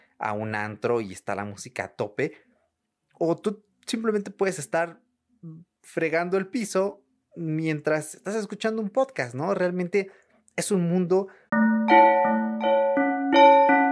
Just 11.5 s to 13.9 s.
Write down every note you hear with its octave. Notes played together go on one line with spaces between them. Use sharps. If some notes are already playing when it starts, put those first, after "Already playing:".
A3
E4 C#5 F#5 A5
A3
E4 C#5 F#5 A5
C#4
E4 C#5 A5
C#4